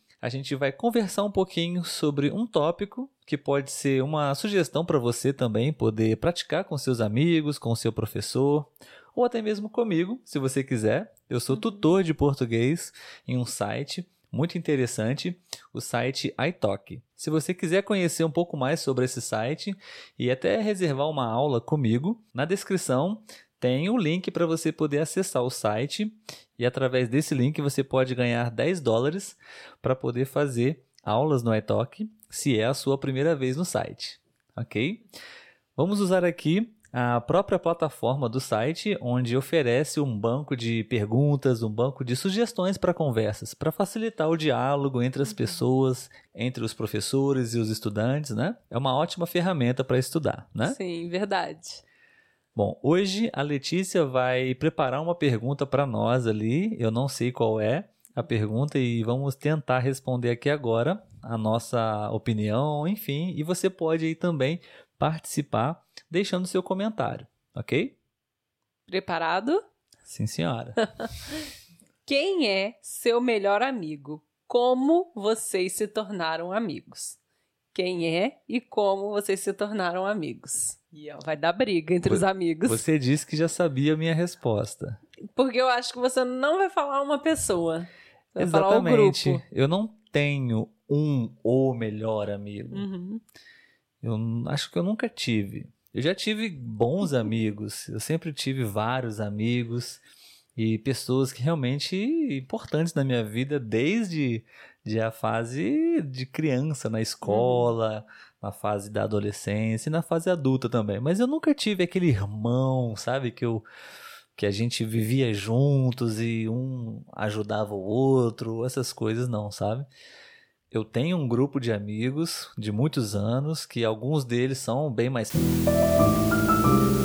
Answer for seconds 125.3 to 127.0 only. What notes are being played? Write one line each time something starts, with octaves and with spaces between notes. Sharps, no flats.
E1 E2 B2
D5
E5
D5
E5
A1 G#2 E3 D6
F6
E6
C2 C3 G#3 D4 F4 D6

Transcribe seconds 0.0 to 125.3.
a gente vai conversar um pouquinho sobre um tópico que pode ser uma sugestão para você também poder praticar com seus amigos, com seu professor, ou até mesmo comigo, se você quiser. Eu sou tutor de português em um site muito interessante, o site iTalk. Se você quiser conhecer um pouco mais sobre esse site e até reservar uma aula comigo, na descrição tem um link para você poder acessar o site e através desse link você pode ganhar 10 dólares para poder fazer aulas no iTalk, se é a sua primeira vez no site, ok? Vamos usar aqui a própria plataforma do site, onde oferece um banco de perguntas, um banco de sugestões para conversas, para facilitar o diálogo entre as pessoas, entre os professores e os estudantes, né? É uma ótima ferramenta para estudar, né? Sim, verdade. Bom, hoje a Letícia vai preparar uma pergunta para nós ali, eu não sei qual é a pergunta e vamos tentar responder aqui agora a nossa opinião, enfim, e você pode aí também participar deixando seu comentário, ok? Preparado? Sim, senhora. Quem é seu melhor amigo? Como vocês se tornaram amigos? Quem é e como vocês se tornaram amigos? E vai dar briga entre os amigos. Você disse que já sabia a minha resposta. Porque eu acho que você não vai falar uma pessoa. Vai Exatamente. Falar o grupo. Eu não tenho um ou melhor amigo. Uhum. Eu acho que eu nunca tive. Eu já tive bons amigos, eu sempre tive vários amigos e pessoas que realmente importantes na minha vida desde de a fase de criança na escola, na fase da adolescência e na fase adulta também. Mas eu nunca tive aquele irmão, sabe, que eu que a gente vivia juntos e um ajudava o outro, essas coisas não, sabe? Eu tenho um grupo de amigos de muitos anos, que alguns deles são bem mais